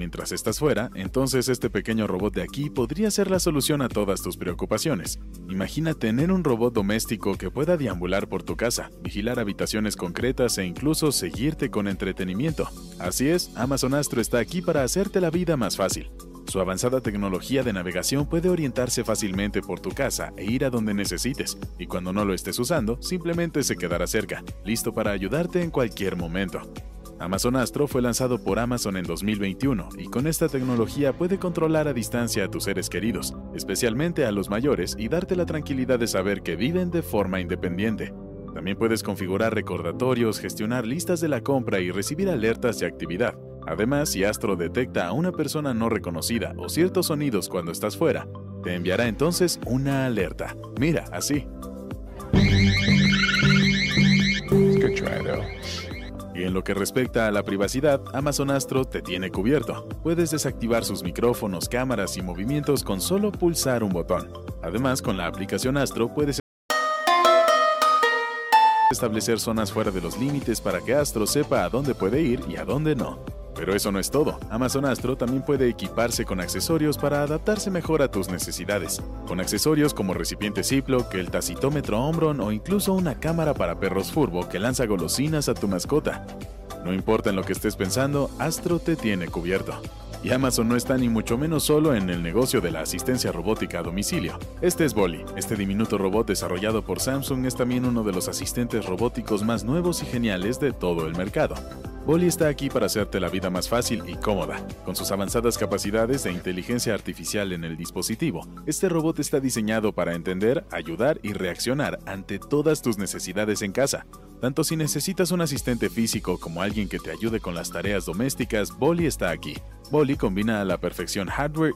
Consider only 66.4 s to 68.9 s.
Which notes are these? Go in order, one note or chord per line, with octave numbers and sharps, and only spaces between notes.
D#5
F4
E5
D#5
D#6
A#4
A5